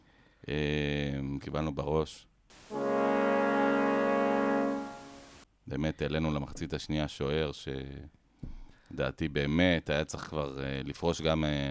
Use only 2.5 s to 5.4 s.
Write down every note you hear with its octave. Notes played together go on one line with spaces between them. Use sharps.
C#2 G#3 A#3 C#4